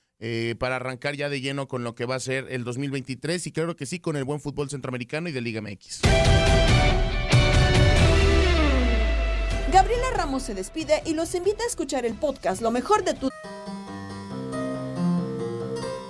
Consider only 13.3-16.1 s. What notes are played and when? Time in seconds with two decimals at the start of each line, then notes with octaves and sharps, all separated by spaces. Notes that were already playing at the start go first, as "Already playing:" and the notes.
Already playing: D#5
13.44 G3
13.66 G3
13.87 G2
14.10 G3
14.31 C2
14.52 C3 D#5
14.74 C2
14.96 F3
15.18 C2
15.39 A#2
15.60 C2
15.76 A#4
15.82 G3 C5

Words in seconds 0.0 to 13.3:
eh, para arrancar ya de lleno con lo que va a ser el 2023 y claro que sí, con el buen fútbol centroamericano y de Liga MX. Gabriela Ramos se despide y los invita a escuchar el podcast Lo mejor de tu